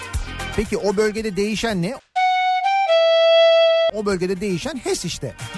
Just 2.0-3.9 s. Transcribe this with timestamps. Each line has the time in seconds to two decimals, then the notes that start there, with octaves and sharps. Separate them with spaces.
2.16 F#5
2.64 G5
2.88 E5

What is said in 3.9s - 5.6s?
O bölgede değişen HES işte.